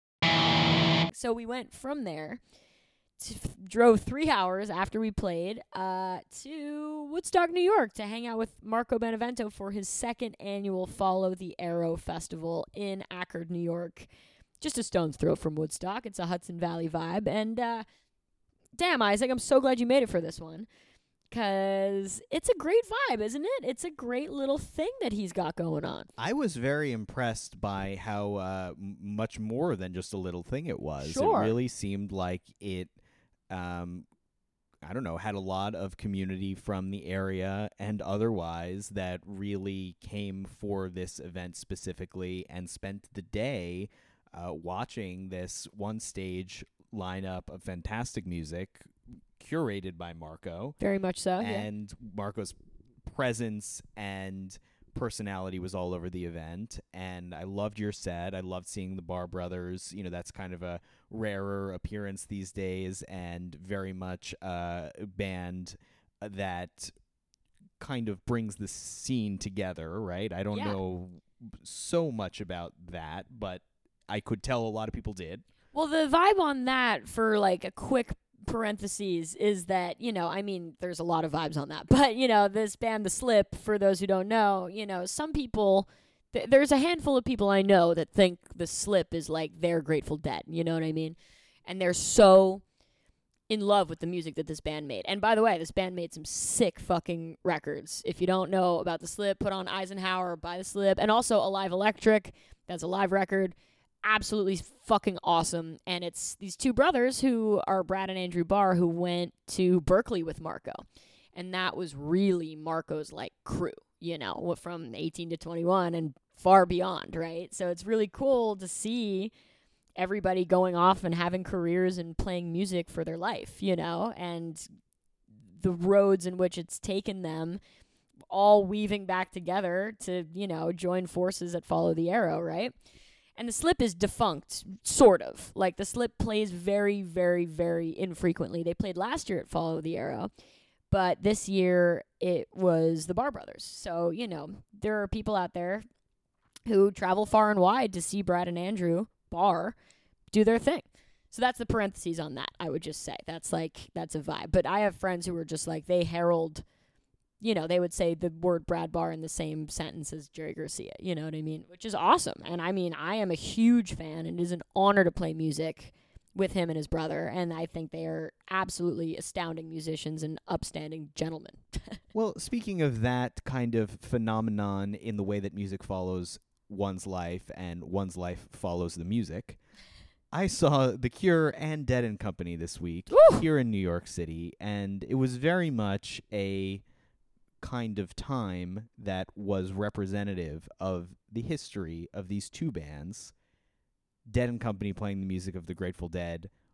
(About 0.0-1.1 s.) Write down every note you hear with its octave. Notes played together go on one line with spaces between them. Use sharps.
D#2 E3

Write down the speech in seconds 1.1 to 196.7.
So we went from there. To, drove three hours after we played uh, to Woodstock, New York, to hang out with Marco Benevento for his second annual Follow the Arrow Festival in Accord, New York. Just a stone's throw from Woodstock. It's a Hudson Valley vibe, and uh, damn, Isaac, I'm so glad you made it for this one. Because it's a great vibe, isn't it? It's a great little thing that he's got going on. I was very impressed by how uh, much more than just a little thing it was. Sure. It really seemed like it, um, I don't know, had a lot of community from the area and otherwise that really came for this event specifically and spent the day uh, watching this one stage lineup of fantastic music curated by Marco Very much so. yeah. and Marco's presence and personality was all over the event and I loved your set. I loved seeing the Barr Brothers. You know, that's kind of a rarer appearance these days and very much a band that kind of brings the scene together, right? I don't Yeah. know so much about that, but I could tell a lot of people did. Well, the vibe on that for like a quick parentheses is that, you know, I mean, there's a lot of vibes on that, but, you know, this band, The Slip, for those who don't know, you know, some people, th- there's a handful of people I know that think The Slip is like their Grateful Dead, you know what I mean? And they're so in love with the music that this band made. And by the way, this band made some sick fucking records. If you don't know about The Slip, put on Eisenhower by The Slip and also Alive Electric. That's a live record. Absolutely fucking awesome. And it's these two brothers who are Brad and Andrew Barr who went to Berklee with Marco. And that was really Marco's like crew, you know, from 18 to 21 and far beyond, right? So it's really cool to see everybody going off and having careers and playing music for their life, you know, and the roads in which it's taken them all weaving back together to, you know, join forces that follow the arrow, right? And the slip is defunct, sort of. Like the slip plays very, very, very infrequently. They played last year at Follow the Arrow, but this year it was the Barr Brothers. So, you know, there are people out there who travel far and wide to see Brad and Andrew Barr do their thing. So that's the parentheses on that, I would just say. That's like, that's a vibe. But I have friends who are just like, they herald, you know, they would say the word Brad Barr in the same sentence as Jerry Garcia, you know what I mean? Which is awesome. And I mean, I am a huge fan and it is an honor to play music with him and his brother. And I think they are absolutely astounding musicians and upstanding gentlemen. Well, speaking of that kind of phenomenon in the way that music follows one's life and one's life follows the music. I saw The Cure and Dead and Company this week Woo! here in New York City, and it was very much a kind of time that was representative of the history of these two bands. Dead and Company playing the music of the Grateful Dead